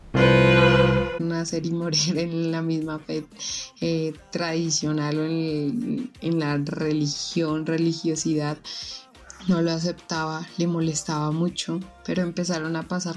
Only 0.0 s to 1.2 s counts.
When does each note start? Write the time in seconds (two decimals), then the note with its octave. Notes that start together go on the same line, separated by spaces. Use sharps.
0.14 C2 F3 B4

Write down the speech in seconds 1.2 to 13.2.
nacer y morir en la misma fe eh, tradicional o en, la religión, religiosidad. No lo aceptaba, le molestaba mucho, pero empezaron a pasar